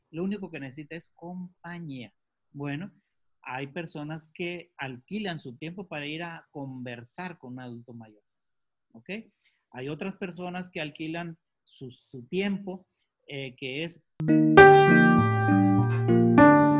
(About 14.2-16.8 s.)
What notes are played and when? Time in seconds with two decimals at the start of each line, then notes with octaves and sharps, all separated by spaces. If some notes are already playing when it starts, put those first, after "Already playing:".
Already playing: D#3
14.28 A#3 D#4
14.57 D3 G4
14.88 F3 A#3 D#4
15.18 A2
15.48 G3 D4
15.78 A#2
16.08 F3 A#3 F4
16.38 D3 D4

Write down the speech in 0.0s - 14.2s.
Lo único que necesita es compañía. Bueno, hay personas que alquilan su tiempo para ir a conversar con un adulto mayor. ¿Ok? Hay otras personas que alquilan su, tiempo, eh, que es